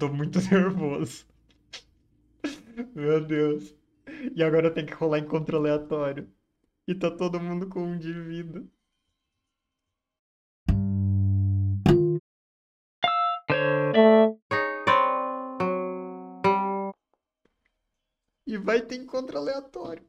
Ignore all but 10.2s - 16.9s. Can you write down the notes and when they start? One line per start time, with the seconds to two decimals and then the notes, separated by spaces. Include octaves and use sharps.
10.68 G2
11.86 D#3 F4
13.04 F5 E6
13.50 D3 C5 C#5
13.94 A3 D5 E5
14.51 D#4 G#4 C#5
14.87 C4 B4 C#5 D5
15.60 F#3
16.44 G3